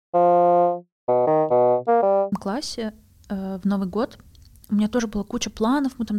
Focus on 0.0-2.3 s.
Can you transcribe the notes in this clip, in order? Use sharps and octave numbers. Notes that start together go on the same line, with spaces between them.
F3
B2
D#3
B2
A#3
G3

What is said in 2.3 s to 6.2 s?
классе э, в Новый год у меня тоже была куча планов, мы там